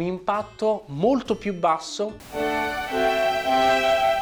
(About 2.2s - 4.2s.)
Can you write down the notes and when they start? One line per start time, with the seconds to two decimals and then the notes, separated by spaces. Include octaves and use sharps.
2.33 A3 D4 A4 D5 F#5
2.90 C4 F#4 A4 E5 G5
3.46 C4 G4 E5 G5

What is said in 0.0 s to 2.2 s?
impatto molto più basso